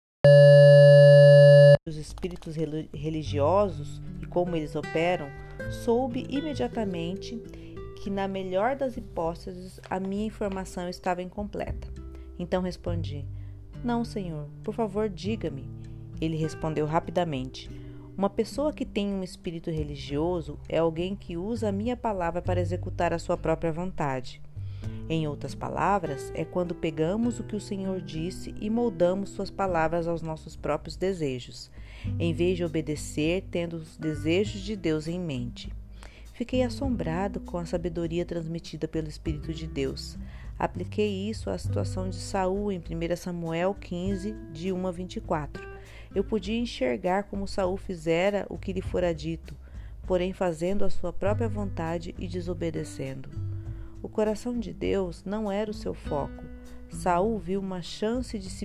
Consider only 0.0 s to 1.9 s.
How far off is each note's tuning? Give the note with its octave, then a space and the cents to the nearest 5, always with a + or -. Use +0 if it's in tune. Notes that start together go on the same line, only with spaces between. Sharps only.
D3 -25 D5 -45